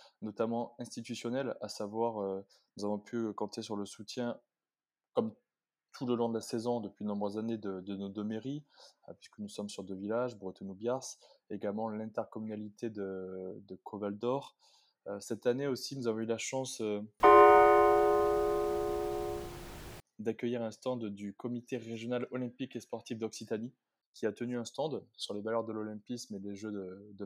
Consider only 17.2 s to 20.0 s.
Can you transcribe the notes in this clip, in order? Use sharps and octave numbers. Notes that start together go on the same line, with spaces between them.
F4 G#4 D5 F#5 A#5 C6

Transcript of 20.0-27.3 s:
d'accueillir un stand du comité régional olympique et sportif d'Occitanie, qui a tenu un stand sur les valeurs de l'olympisme et des Jeux de, de,